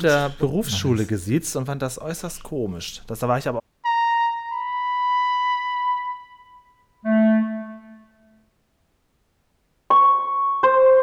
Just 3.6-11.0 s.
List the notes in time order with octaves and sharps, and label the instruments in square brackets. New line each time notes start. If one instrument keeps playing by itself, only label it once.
[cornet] A#5
B5
[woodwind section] A3
[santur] C#6
C5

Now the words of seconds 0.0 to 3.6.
der Berufsschule gesiezt und fand das äußerst komisch. Das, da war ich aber